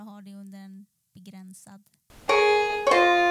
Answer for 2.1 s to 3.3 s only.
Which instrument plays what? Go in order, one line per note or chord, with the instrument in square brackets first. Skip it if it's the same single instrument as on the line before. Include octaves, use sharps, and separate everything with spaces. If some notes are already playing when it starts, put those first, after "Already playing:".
[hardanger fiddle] G#4 [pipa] A#4 C#5
[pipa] C#5
[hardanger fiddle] F4 [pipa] C5 D#5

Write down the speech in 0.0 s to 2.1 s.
har det under en begränsad,